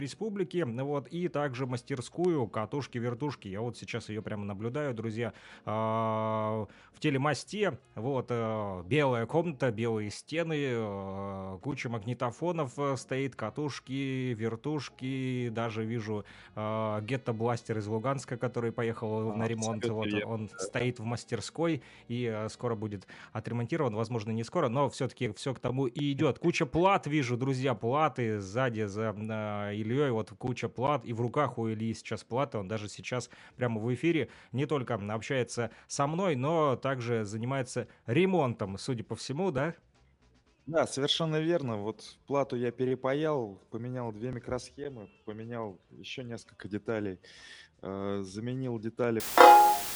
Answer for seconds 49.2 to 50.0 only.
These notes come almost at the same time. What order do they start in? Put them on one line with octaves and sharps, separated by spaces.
F4 C5 G#4